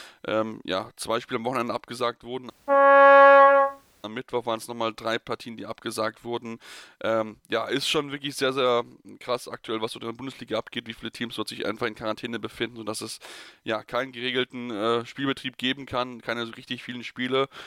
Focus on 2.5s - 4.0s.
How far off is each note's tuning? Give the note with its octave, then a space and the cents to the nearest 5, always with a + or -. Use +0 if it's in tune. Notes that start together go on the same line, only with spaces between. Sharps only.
C#4 +0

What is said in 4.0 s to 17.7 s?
Am Mittwoch waren es nochmal drei Partien, die abgesagt wurden. Ähm, ja, ist schon wirklich sehr, sehr krass aktuell, was so in der Bundesliga abgeht, wie viele Teams dort sich einfach in Quarantäne befinden, sodass es ja keinen geregelten äh, Spielbetrieb geben kann, keine so richtig vielen Spiele.